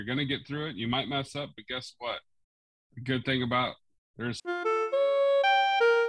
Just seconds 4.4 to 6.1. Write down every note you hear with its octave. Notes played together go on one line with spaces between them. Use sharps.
F4
A4
C#5
G5
A#4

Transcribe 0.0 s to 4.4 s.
gonna get through it. You might mess up, but guess what? The good thing about there's